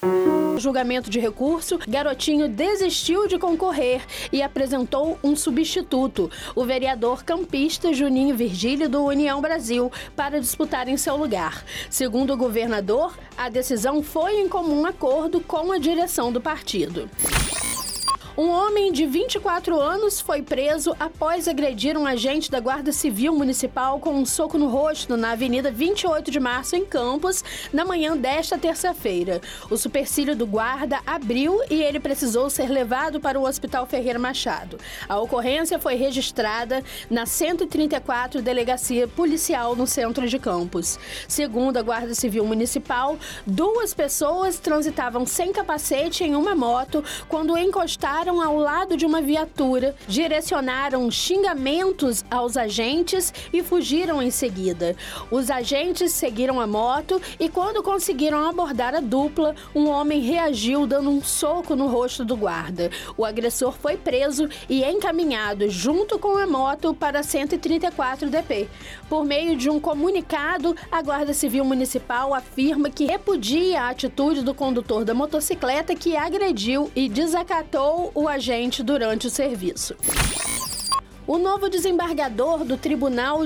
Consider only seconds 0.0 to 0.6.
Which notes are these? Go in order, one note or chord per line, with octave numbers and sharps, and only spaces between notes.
F#3
D#4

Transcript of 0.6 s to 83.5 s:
julgamento de recurso, Garotinho desistiu de concorrer e apresentou um substituto, o vereador campista Juninho Virgílio do União Brasil para disputar em seu lugar. Segundo o governador, a decisão foi em comum acordo com a direção do partido. Um homem de 24 anos foi preso após agredir um agente da Guarda Civil Municipal com um soco no rosto na Avenida 28 de Março, em Campos, na manhã desta terça-feira. O supercílio do guarda abriu e ele precisou ser levado para o Hospital Ferreira Machado. A ocorrência foi registrada na 134 Delegacia Policial no centro de Campos. Segundo a Guarda Civil Municipal, duas pessoas transitavam sem capacete em uma moto quando encostaram pararam ao lado de uma viatura, direcionaram xingamentos aos agentes e fugiram em seguida. Os agentes seguiram a moto e, quando conseguiram abordar a dupla, um homem reagiu dando um soco no rosto do guarda. O agressor foi preso e encaminhado junto com a moto para 134 DP. Por meio de um comunicado, a Guarda Civil Municipal afirma que repudia a atitude do condutor da motocicleta que agrediu e desacatou o agente durante o serviço. O novo desembargador do Tribunal